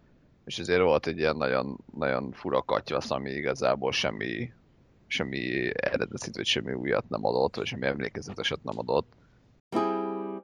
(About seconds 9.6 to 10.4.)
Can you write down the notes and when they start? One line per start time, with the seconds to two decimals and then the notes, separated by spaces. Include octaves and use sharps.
9.72 G3 C4 E4 G#4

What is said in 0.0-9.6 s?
és ezért volt egy ilyen nagyon, nagyon fura katyvasz, ami igazából semmi, semmi eredetit, vagy semmi újat nem adott, vagy semmi emlékezeteset nem adott.